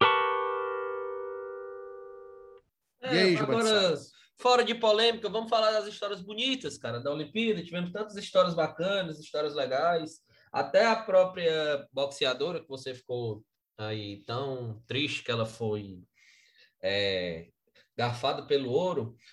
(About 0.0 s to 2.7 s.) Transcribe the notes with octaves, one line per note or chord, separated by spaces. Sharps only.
G4 A#4 B4 A5 C#6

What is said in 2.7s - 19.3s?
É, e aí, agora, Fora de polêmica, vamos falar das histórias bonitas, cara, da Olimpíada. Tivemos tantas histórias bacanas, histórias legais. Até a própria boxeadora, que você ficou aí tão triste que ela foi é, garfada pelo ouro.